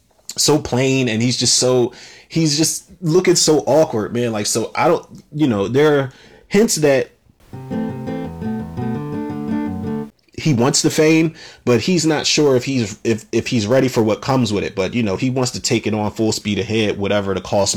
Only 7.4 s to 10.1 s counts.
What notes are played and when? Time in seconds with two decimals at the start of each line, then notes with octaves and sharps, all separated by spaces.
7.53 C3
7.71 E3 A3 C4
7.89 C3
8.07 E3 A3 C4
8.24 E2
8.41 B2 A3
8.59 E2
8.77 B2 A3
8.94 D3
9.12 A3 D4
9.30 D3
9.48 A3 D4
9.66 F#2
9.83 D3 A3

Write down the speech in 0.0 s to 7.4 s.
so plain, and he's just so he's just looking so awkward, man. Like so, I don't, you know, there are hints that